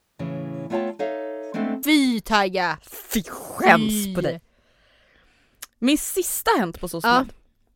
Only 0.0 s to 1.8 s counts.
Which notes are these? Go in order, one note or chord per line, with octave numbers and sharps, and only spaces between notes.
A2 C#3 E3
A3 B3 F4 C#5 G5 A5
D#4 A4 C#5 E5 F5
G#3 A3 B3 C4 D4 A4